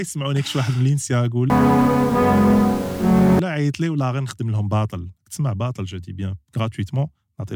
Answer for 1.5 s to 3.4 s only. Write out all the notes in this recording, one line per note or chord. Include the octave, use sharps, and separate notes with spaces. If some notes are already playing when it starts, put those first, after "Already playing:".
Already playing: F2 C#3 G#3 B3
F#2 C#3 G#3 B3
F2 C#3 F#3 A3